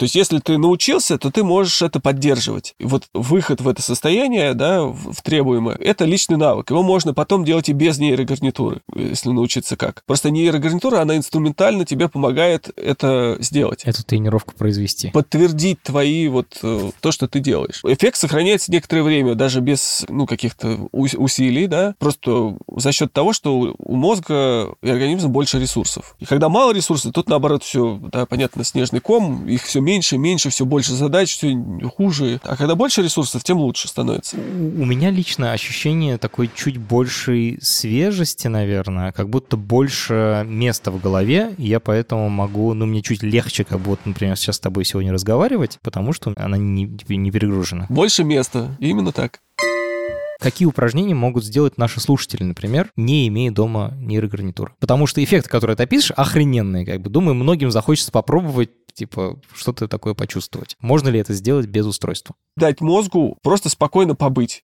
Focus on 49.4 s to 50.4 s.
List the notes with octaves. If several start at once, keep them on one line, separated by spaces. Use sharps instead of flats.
F4 D5 C6 D#6 B6 C7